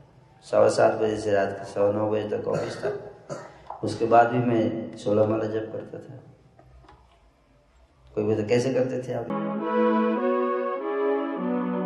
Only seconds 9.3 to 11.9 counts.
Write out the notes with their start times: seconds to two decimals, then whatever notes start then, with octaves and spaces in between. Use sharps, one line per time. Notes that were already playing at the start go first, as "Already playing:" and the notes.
Already playing: E3 G#3 C#4
9.58 A3 E4 B4
10.19 B3 F#4 C#5
10.79 C#4 E4 G#4 D5
11.40 F#3 B3 D4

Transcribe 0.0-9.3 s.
सवा सात बजे से रात के सवा नौ बजे तक ऑफ़िस था। उसके बाद भी मैं सोलह माला जब करता था। कोई बोलते कैसे करते थे आप?